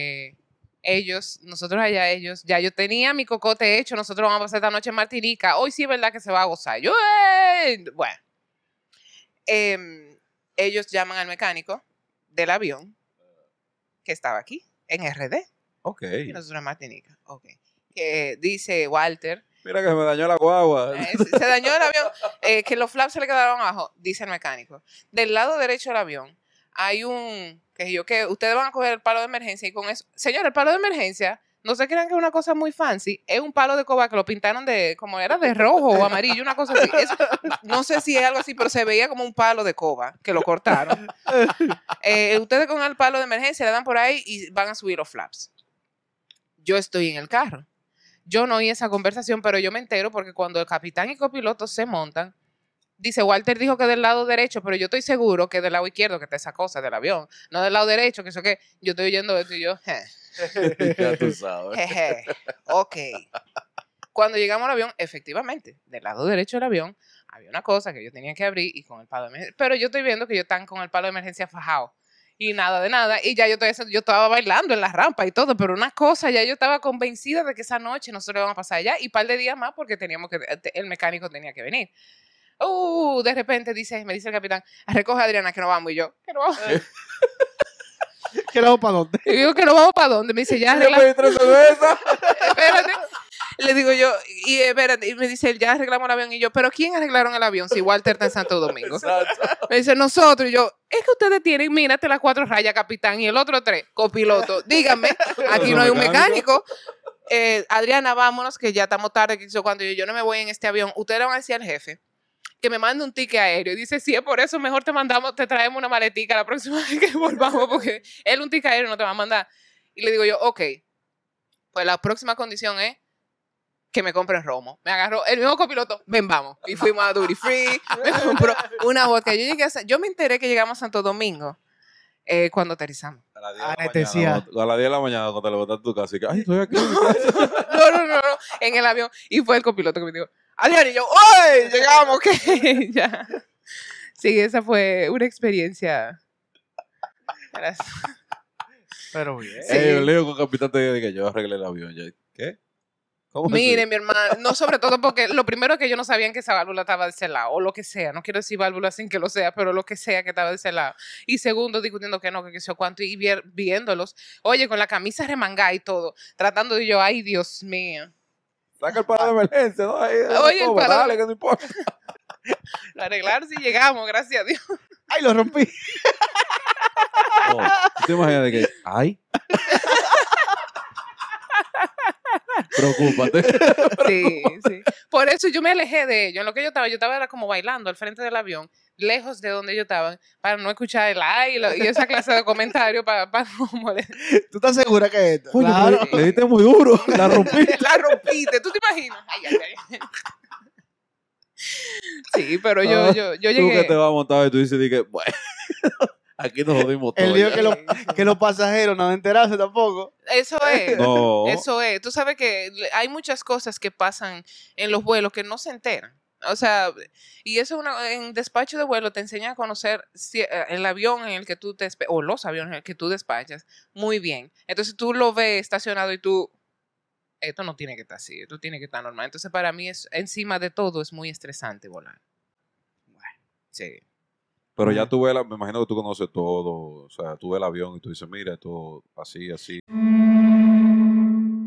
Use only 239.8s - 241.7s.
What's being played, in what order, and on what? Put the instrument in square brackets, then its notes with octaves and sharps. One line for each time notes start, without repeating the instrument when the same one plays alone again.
[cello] G#3 A3